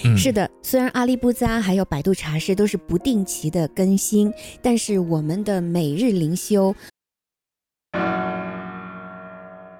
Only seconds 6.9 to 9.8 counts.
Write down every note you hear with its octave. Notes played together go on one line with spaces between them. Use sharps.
A#1 F#2 A2 F#4 D5